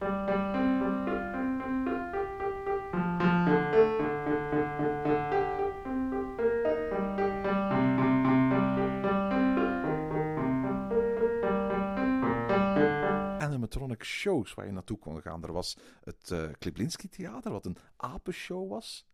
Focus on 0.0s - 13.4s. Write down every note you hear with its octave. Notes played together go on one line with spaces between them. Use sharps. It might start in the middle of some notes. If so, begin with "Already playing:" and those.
G3
G3
C4
G3
F4
C4
C4
F4
G4
G4
G4
F3
F3
D3
A3
D3
D3
D3
D3
D3
G4
G4
C4
G4
A#3
D#4
G3
G4
G3
C3
C3
C3
G3
G4
G3
C4
F4
D#3
D#3
C3
G3
A#3
A#3
G3
G3
C4
A#2
G3
D3
G3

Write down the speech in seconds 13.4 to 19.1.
animatronic shows waar je naartoe kon gaan. Er was het uh, Kliplinski Theater, wat een apenshow was.